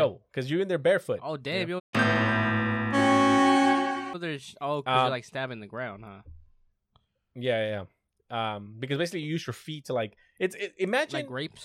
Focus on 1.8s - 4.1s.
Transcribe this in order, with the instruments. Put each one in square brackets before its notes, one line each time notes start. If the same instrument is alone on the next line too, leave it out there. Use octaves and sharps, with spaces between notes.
[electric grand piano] G#1 B3 G6 [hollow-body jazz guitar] A2
[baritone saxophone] C#4 [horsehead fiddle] F#4 G5